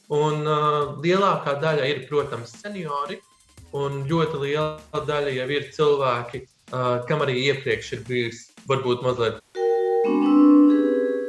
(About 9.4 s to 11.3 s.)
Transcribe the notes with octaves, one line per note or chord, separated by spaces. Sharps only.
F#4 A#4 G5
G#3 B3 C4 D4 C#6
C4 D4 B4 C#6 E6
C#4 G4 G#4 B4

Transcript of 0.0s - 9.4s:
Un uh, lielākā daļa ir, protams, seniori, un ļoti liela daļa jau ir cilvēki, uh, kam arī iepriekš ir bijis varbūt mazliet